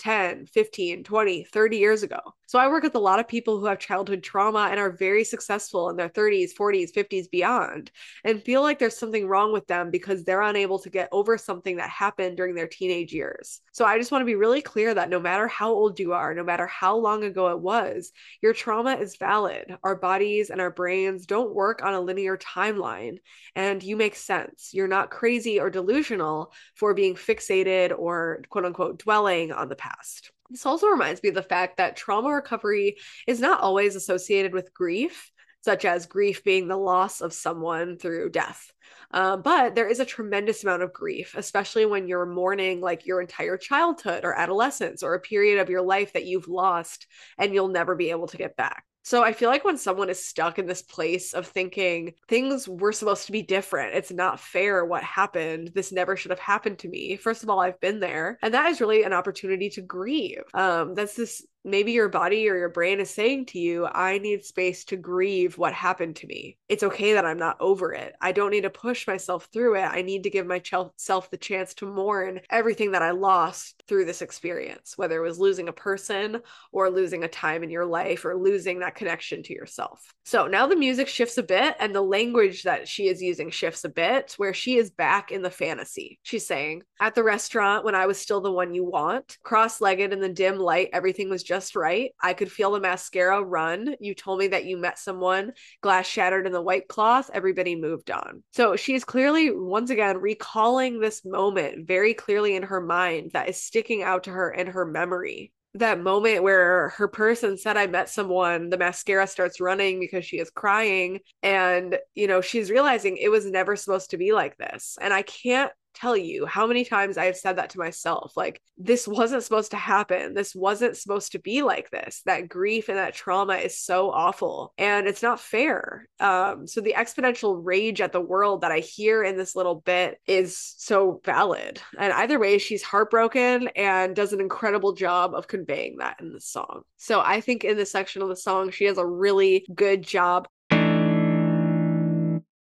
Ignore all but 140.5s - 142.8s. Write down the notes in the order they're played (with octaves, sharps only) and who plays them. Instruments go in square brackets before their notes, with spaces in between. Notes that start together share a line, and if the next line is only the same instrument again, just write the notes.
[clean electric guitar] E3 A3 D4 D#4